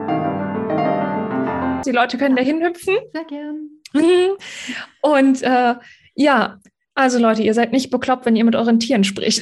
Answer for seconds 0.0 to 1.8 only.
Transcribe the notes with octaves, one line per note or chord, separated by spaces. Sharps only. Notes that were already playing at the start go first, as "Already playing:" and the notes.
Already playing: G2 A3 D4
D#3 F5
G2
D4
A3
D#3 D#5
F5
G2 D#5
D4
A3
C3
F2
C4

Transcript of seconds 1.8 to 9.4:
Die Leute können ja. da hinhüpfen. Sehr gern. Und äh, ja, also Leute, ihr seid nicht bekloppt, wenn ihr mit euren Tieren spricht.